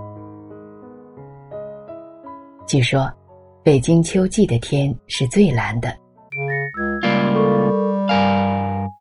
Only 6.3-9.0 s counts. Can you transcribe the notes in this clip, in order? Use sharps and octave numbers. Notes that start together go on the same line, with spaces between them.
C#3 D7
A6 A#6 C#7
C#2 E6 G#6
C#2 G3 A#3 F4
A4 A#4 C#6
G2 A#4 F5 G#5